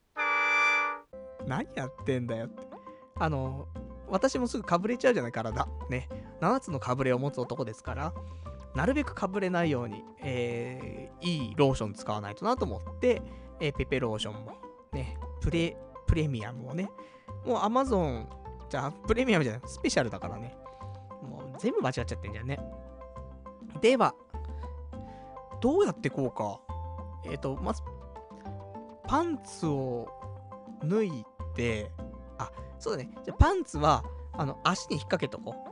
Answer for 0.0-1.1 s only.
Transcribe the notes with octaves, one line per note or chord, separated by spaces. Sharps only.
D4 G#4 A#4 B4 D6